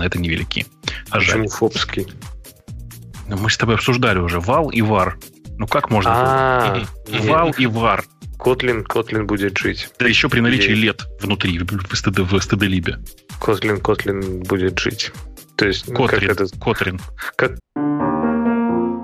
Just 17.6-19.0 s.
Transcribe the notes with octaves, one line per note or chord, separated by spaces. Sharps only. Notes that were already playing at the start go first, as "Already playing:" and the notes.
D3
D#2
A#3
A#3
F2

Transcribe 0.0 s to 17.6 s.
это невелики. А Почему жаль. фобский? Ну, мы с тобой обсуждали уже. Вал и вар. Ну как можно? А, вал и вар. Kotlin, Kotlin будет жить. Да еще при наличии лет внутри, в, стд, в стд-либе. Kotlin, Kotlin будет жить. То есть, Котрин, как, это, Котрин. Как,